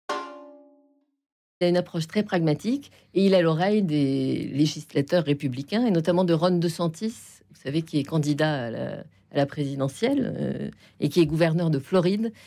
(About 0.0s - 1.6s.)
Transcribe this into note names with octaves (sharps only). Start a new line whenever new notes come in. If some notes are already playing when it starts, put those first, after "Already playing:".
C#4 D4 F4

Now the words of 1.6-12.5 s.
a une approche très pragmatique et il a l'oreille des législateurs républicains et notamment de Ron DeSantis, vous savez, qui est candidat à la, présidentielle euh, et qui est gouverneur de Floride